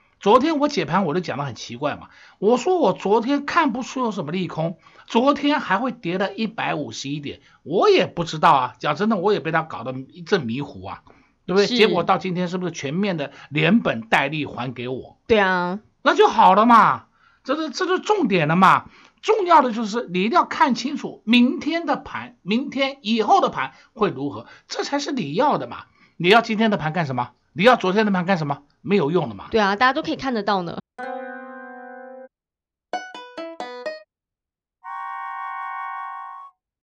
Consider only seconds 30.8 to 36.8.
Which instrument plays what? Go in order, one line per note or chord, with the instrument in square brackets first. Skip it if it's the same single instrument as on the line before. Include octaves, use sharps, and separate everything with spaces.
[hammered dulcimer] B3 C4
[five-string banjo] F#5
B4
E4
B3
D#5
[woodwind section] F#5 G5 A#5 C6 C#6